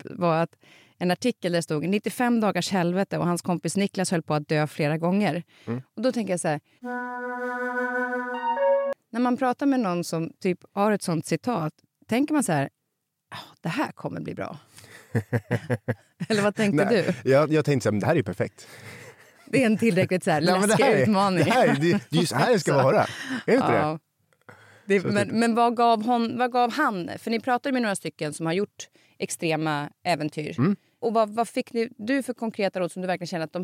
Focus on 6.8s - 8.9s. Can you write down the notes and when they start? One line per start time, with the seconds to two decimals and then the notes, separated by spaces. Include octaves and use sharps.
6.82 B3
8.34 A#5
8.57 C#5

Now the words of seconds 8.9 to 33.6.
när man pratar med någon som typ har ett sånt citat, tänker man så här, oh, det här kommer bli bra. Eller vad tänkte Nej, du? Jag, jag tänkte så här, det här är perfekt. Det är en tillräckligt så här läskig det här, utmaning. Det, här, det, det är ju så här det ska vara. Är det inte ja. det? det men, men vad, gav hon, vad gav han? För ni pratade med några stycken som har gjort extrema äventyr. Mm. Och vad, vad fick ni, du för konkreta råd som du verkligen känner att de